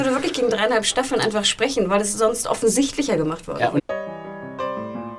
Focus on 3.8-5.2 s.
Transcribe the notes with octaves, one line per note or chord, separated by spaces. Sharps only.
G3 C#5 D#5
E3
G3
C3
G3 C5 D5
A2
A#2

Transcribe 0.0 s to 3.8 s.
würde wirklich gegen dreieinhalb Staffeln einfach sprechen, weil es sonst offensichtlicher gemacht worden Ja, und